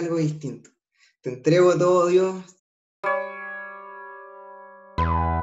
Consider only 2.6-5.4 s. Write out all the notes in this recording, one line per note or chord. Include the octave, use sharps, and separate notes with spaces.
G3 C#5
E2 B4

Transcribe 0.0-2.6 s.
algo distinto. Te entrego todo, Dios.